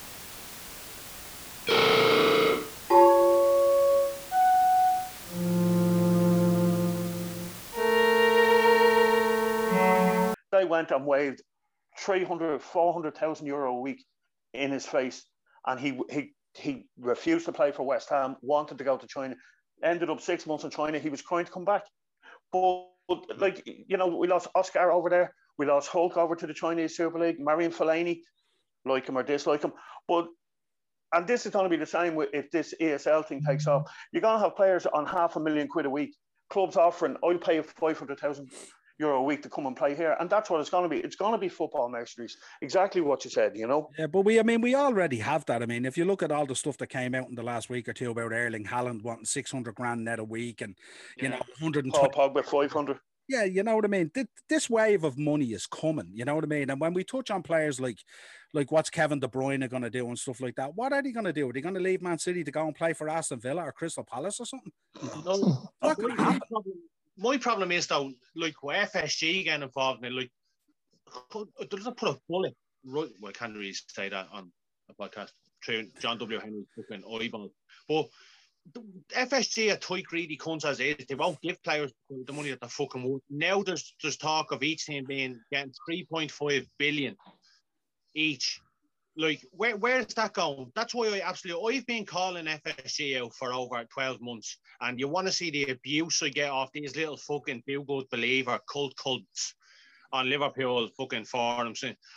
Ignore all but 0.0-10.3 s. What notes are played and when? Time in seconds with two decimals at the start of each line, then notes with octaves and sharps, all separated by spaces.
1.69 F#4 A4 A#4
2.90 F4 G4 C#5 A5
4.31 F#5
5.27 A2 F3
7.76 A3 A#4
9.66 F#3